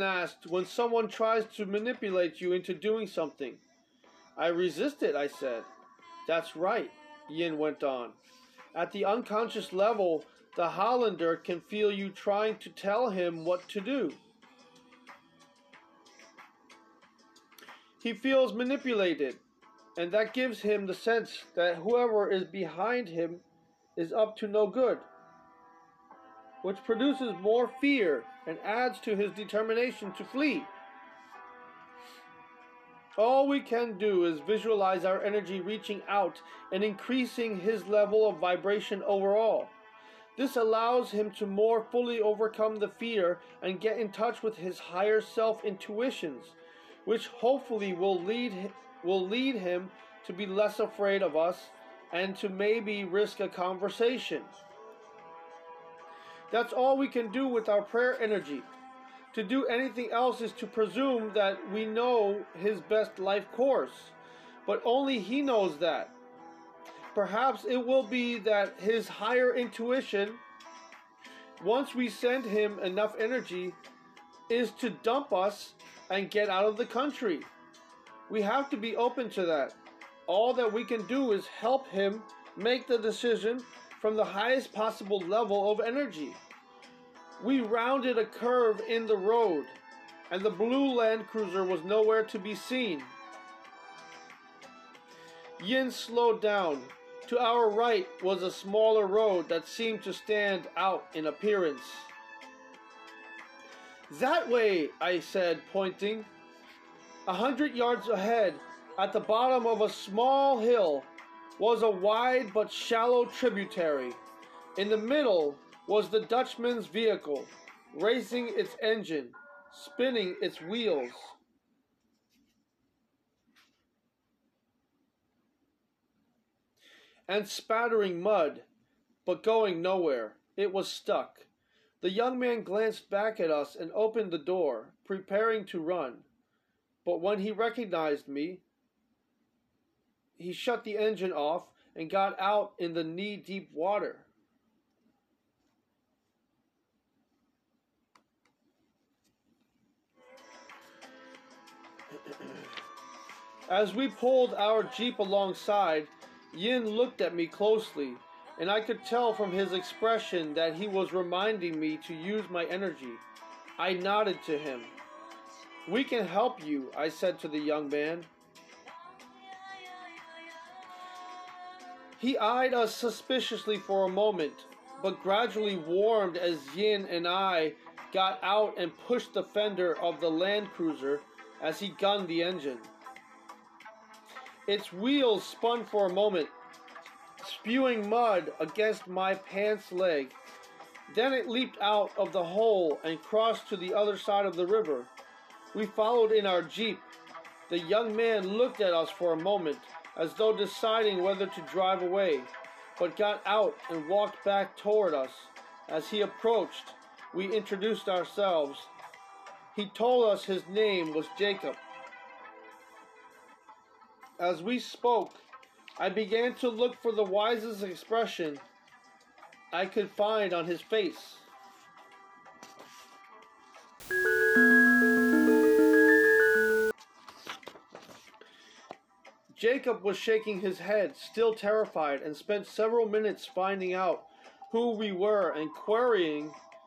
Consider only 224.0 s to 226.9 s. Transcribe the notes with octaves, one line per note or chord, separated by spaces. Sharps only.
F#4 G#6
A4 F#6
A4 G#6
B3 G#6
B3 G#6
B3
A4
B3
D#4
A4
A4
D#4
A4 G#6
A4 A6
A4 G#6
A4 F#6
A3 F#6
A4